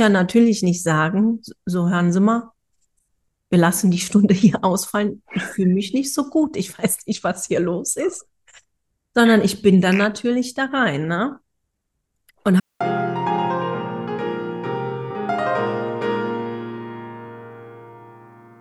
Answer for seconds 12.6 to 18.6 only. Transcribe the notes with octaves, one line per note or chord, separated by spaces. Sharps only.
C3 F3 G#3 F5
A#5
C3 F3 G#3 G#5
A#5
C5
A#4
A#2 F3 G#3 A#4
G#4
A#2 F3 G#3 A#4
C3 G#3 A#4
C3 G#3
F5
D#5
C5
A#2 G#3 A#4
A#2 G#3 A#4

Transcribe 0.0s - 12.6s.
ja natürlich nicht sagen, so hören Sie mal, wir lassen die Stunde hier ausfallen. Ich fühle mich nicht so gut. Ich weiß nicht, was hier los ist. Sondern ich bin dann natürlich da rein. Ne? Und